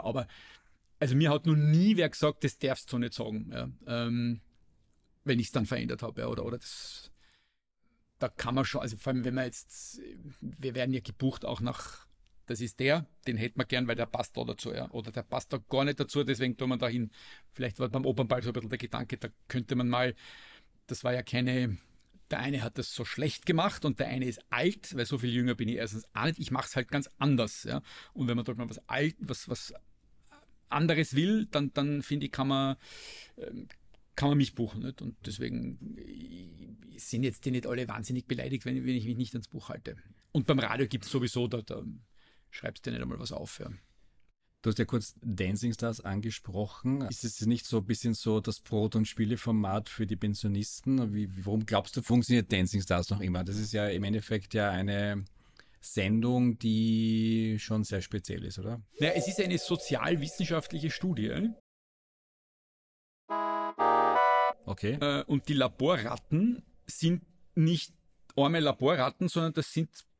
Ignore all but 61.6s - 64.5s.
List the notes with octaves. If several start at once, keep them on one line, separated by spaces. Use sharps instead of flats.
G#3 E4 G#4
A#2 A#3 D#4 G4 G#4
B4 D5 E5 F#5 B5